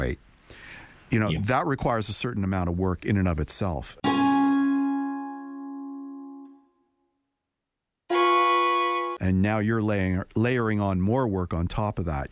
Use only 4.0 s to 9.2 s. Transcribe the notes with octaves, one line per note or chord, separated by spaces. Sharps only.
C#4 F4 G#5
F4 B4 G#5 C#6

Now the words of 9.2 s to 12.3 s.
And now you're laying, layering on more work on top of that.